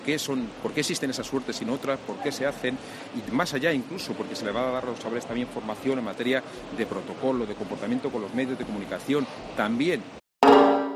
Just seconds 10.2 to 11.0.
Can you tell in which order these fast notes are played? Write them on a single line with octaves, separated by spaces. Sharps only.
C#3 A#3 G3